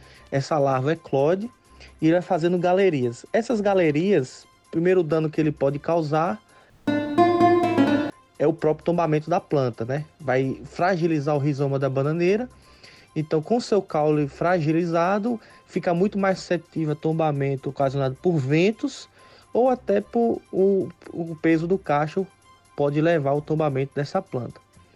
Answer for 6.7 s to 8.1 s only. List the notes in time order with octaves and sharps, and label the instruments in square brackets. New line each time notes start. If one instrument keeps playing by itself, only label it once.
[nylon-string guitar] D4
F4
F4
E4
C#4
D4